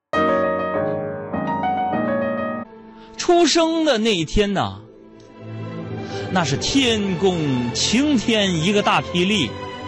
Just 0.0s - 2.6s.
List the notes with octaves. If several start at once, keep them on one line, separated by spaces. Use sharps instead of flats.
F#2 F#3 A#3 D#4 D#5
C#5
D#5
D#5
A#1 G#2 D#3 C#5
G#1 F#2 D#3 G#3 D#5
A#5
F#5
F#5
A#1 A#2 G#3 D#4 D#5
C#5
D#5
D#5